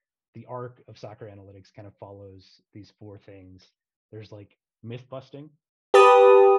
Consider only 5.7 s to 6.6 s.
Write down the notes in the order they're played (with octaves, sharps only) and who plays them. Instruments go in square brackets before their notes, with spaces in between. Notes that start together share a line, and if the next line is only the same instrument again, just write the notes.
[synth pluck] G4 B4 A5 D#6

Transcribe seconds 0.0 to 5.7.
the arc of soccer analytics kind of follows these four things. There's like myth busting,